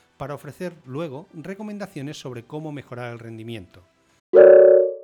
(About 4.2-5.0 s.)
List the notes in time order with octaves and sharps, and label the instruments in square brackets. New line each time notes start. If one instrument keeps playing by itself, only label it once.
[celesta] F#4 A4 A#4 C#5 D5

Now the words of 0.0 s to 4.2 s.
para ofrecer luego recomendaciones sobre cómo mejorar el rendimiento.